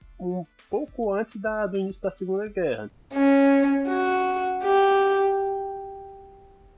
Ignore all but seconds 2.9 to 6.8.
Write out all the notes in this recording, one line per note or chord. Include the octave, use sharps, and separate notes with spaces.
C#4
F#4
G4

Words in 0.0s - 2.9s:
um pouco antes da, do início da Segunda Guerra.